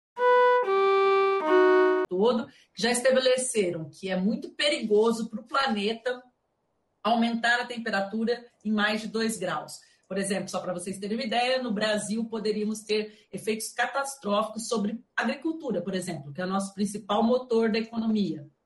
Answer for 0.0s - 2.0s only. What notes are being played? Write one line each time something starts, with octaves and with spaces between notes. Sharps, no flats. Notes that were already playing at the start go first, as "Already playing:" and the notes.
B4
G4
D#4 F#4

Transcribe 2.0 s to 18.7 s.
todo, que já estabeleceram que é muito perigoso para o planeta aumentar a temperatura em mais de 2 graus. Por exemplo, só para vocês terem uma ideia, no Brasil poderíamos ter efeitos catastróficos sobre agricultura, por exemplo, que é o nosso principal motor da economia.